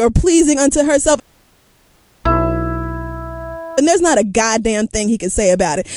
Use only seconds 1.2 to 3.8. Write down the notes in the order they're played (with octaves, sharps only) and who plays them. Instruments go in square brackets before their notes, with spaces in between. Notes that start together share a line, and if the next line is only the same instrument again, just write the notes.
[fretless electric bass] B1 [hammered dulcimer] E4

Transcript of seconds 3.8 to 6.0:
And there's not a goddamn thing he can say about it.